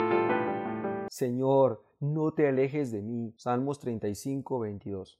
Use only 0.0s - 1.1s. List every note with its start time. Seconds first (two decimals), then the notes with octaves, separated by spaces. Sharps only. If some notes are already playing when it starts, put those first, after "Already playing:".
Already playing: A2 F4 A4
0.11 G3 F4 A4
0.29 A2 G4 B4
0.47 G3
0.65 A2
0.84 G3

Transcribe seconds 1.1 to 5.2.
Señor, no te alejes de mí. Salmos 35, 22.